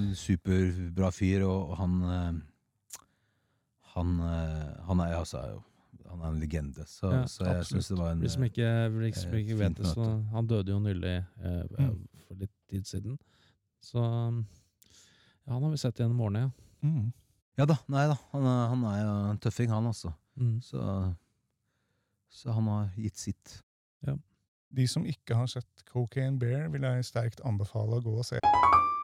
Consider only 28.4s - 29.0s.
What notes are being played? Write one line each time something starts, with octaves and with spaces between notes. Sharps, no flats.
G#5
B5
C#6
D6